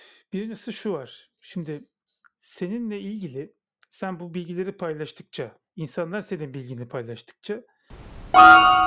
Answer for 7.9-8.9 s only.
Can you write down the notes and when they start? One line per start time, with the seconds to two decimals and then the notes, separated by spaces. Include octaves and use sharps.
8.34 F#5 C#6 D#6 F6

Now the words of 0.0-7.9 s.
birincisi şu var. Şimdi seninle ilgili sen bu bilgileri paylaştıkça, insanlar senin bilgini paylaştıkça